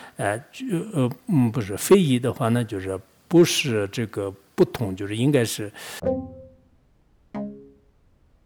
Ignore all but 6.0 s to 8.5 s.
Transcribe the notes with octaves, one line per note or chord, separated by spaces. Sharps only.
E2 G2 B2 C4
C#3 G#3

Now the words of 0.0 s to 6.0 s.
呃，就呃嗯不是非议的话呢，就是不是这个不同，就是应该是